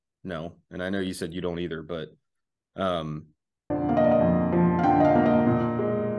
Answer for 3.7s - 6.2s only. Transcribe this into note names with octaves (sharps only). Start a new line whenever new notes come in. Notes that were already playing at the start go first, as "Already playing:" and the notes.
Already playing: F2 D3 F3 C5 D5
A#3 F5
D#5
D5
D#5
F2
F3
F5
D3 G5
D#5
F5
A#3
D#5
A#2
G#3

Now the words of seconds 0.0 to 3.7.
know. And I know you said you don't either, but um,